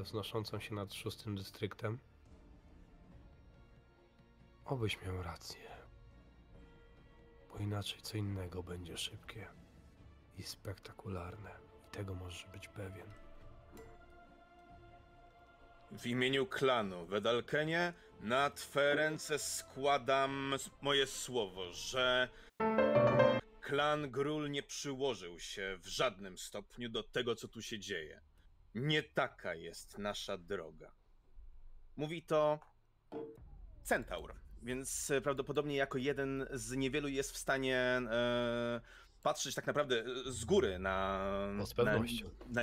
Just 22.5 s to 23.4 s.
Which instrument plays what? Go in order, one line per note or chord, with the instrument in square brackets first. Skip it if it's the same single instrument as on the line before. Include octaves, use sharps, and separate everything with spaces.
[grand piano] A3 [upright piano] A4
[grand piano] D4 [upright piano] C5
[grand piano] B2 [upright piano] D5
[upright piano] D5
[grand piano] B2
[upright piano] C5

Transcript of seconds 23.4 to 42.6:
klan Grul nie przyłożył się w żadnym stopniu do tego, co tu się dzieje. Nie taka jest nasza droga. Mówi to Centaur, więc prawdopodobnie jako jeden z niewielu jest w stanie e, patrzeć tak naprawdę z góry na, No na, na